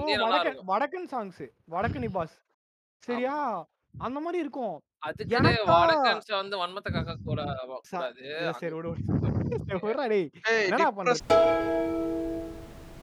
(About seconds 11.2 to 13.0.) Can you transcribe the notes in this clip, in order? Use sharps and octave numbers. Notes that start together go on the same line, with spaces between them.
E4 G#4 A#4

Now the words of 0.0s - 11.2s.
எந்தே நல்லா வடக்கன் இருக்கும். வடக்கன் சாங்ஸ் வடக்கனி பாஸ் சரியா? அந்த மாதிரி இருக்கும். அதுக்கு வடக்கன்ஸ் வந்து வன்மத்தை காக்க கூட கூடாது சரி விடு விடுறா டேய். என்னடா